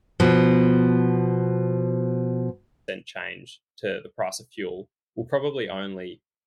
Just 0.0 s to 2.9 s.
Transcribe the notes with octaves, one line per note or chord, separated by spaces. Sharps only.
B2 F3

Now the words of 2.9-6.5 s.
change to the price of fuel will probably only